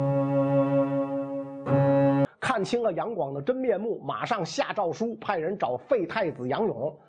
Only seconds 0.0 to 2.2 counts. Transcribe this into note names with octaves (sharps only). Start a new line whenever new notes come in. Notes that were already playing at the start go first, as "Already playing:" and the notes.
Already playing: C#3
C#3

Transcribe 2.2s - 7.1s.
看清了杨广的真面目，马上下诏书，派人找废太子杨勇。